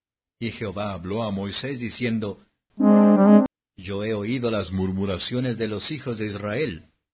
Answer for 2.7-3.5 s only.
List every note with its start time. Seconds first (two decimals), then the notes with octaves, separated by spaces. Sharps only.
2.80 G#3 C4 D4
3.17 G3
3.27 G#3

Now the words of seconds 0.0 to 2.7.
Y Jehová habló a Moisés diciendo,